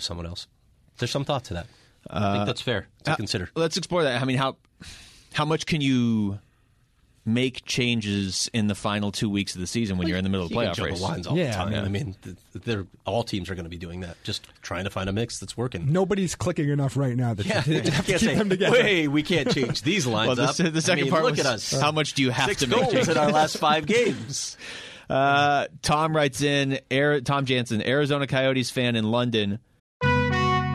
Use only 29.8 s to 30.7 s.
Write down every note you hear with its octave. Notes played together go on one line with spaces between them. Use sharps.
F2 C#3 G#3 B3 B4
F#4